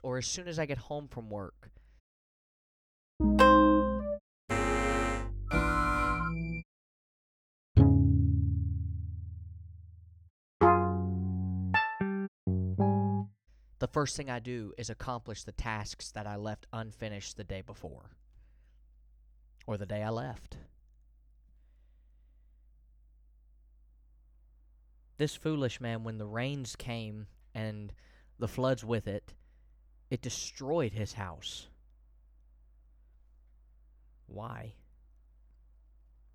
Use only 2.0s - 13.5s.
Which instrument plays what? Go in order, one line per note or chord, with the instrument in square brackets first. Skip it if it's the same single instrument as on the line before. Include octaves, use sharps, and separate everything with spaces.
[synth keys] B1 G#3 [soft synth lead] D#4
[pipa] C4 C5
[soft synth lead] D5
[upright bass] G1 [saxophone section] A#2 C#3 C4 [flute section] G#4
[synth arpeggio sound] A#1 E3 D7 [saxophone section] B3 D4 [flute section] C6 E6 F6
[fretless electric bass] E2 G#2 C#3 C#4
[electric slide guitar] F#2 [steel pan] F4 G#4
[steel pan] A5
[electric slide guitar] G3
[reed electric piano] F#2
G#2 G3 G#5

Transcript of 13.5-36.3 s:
the first thing I do is accomplish the tasks that I left unfinished the day before or the day I left. This foolish man, when the rains came and the floods with it, it destroyed his house. Why?